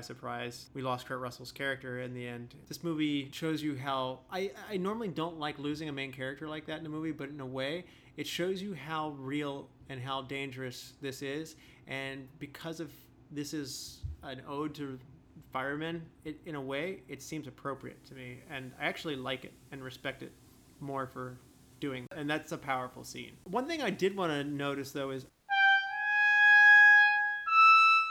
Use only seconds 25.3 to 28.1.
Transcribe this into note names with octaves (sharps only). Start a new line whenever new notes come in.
G5
G#5
E6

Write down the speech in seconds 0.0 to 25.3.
surprise. We lost Kurt Russell's character in the end. This movie shows you how I, I normally don't like losing a main character like that in a movie, but in a way, it shows you how real and how dangerous this is. And because of this is an ode to firemen, it, in a way, it seems appropriate to me. And I actually like it and respect it more for doing and that's a powerful scene one thing i did want to notice though is